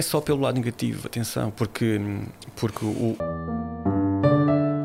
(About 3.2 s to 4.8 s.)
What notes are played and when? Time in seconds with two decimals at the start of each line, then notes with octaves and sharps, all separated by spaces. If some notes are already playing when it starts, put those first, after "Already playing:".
Already playing: E2 D5
3.48 A#3
3.85 G2
4.23 D3 D5
4.48 E5